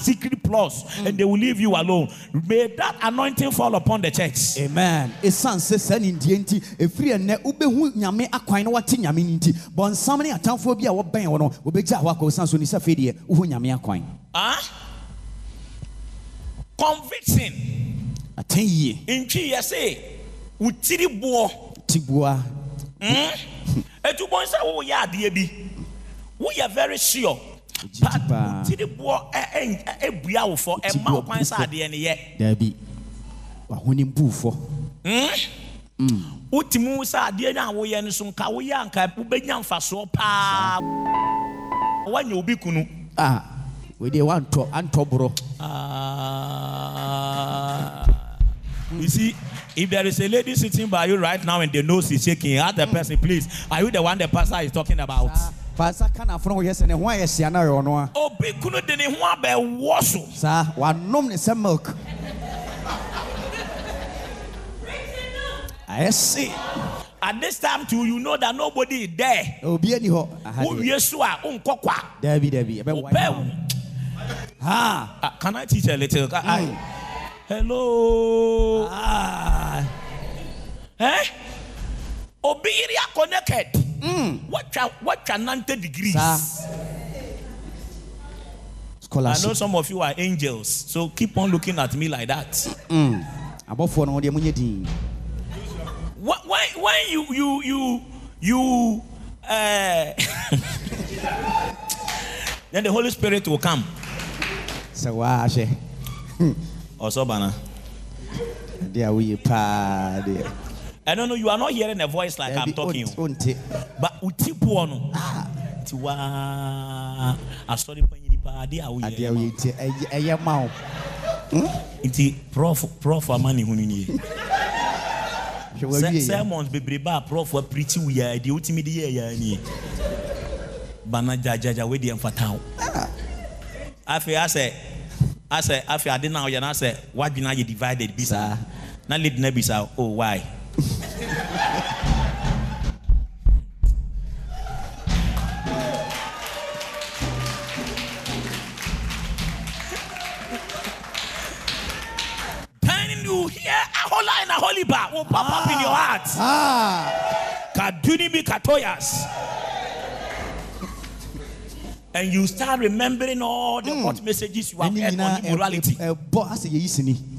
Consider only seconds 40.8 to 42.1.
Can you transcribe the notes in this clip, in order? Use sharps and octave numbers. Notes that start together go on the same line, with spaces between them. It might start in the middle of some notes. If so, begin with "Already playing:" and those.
Already playing: E3 G#3 C#4 E4 A5
A5
B5
A5
B5
A5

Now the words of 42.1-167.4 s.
woanya obi kunu a wedeɛ woantɔ antɔ borɔ Ah. you see if there is a lady sitting by you right now and the nose is shaking ask the person please are you the one the pastor is talking about? Faasa ka nafo no woyɛ sɛ ne ho ayɛ hyia no ayɛ ɔno a obi kunu de ne ho abɛwɔ so saa wanom ne sɛ milk. Ayɛ se at this time too you know that nobody is there. Obi ani hɔ deɛ. wowie so a wonkɔ kwa daabi daabi ɛbɛwa wopɛ ha Ah, can i teach a little? Ca- I- hello. Ah. Eh? Obi yiri akɔ naked. Watwa watwa nante degrees. saa I know some of you are angels, so keep on looking at me like that. Wh- When when you you you you uh, then the Holy Spirit will come. Sɛ waahyɛ Also, bana. deɛ woyɛ paa deɛ I don't know. You are not hearing a voice like I'm talking. wonte But uti no. Ti wa asɔre panyini paa de a adeɛ a woyɛ. woyɛ nti ɛyɛ- ma wo Nti prof prof ama ne ho no nie. sermons bebrebe a prof aprikyi wo yɛ deɛ wotumi de yɛ yɛ nie bana gyagyagya wei deɛ mfata wo afei asɛ asɛ afei ade no a woyɛ no asɛ woadwene ayɛ divided bi saa Saa. na lady no bisa wo, oh why Then you hear a whole line, a holy bar will pop up in your heart. ah Kaduni mi katoyas. And you start remembering all the hot messages you have heard on immorality.